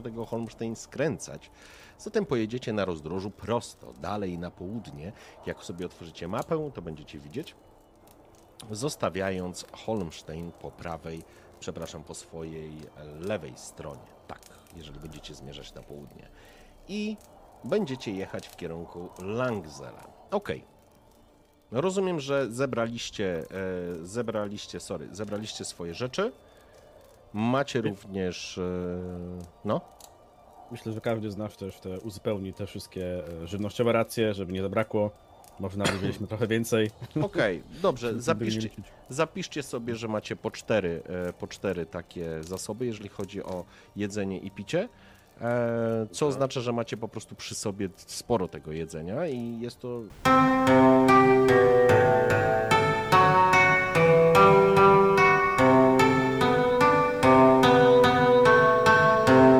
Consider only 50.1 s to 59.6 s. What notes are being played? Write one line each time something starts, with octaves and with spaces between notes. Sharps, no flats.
C4
C3
G4
B2
A2
A2
A4
F#3
F#4
E3
G3
G3
F#4
C3
A4
B3
D4
C3
B3
B3
A3
A3
C3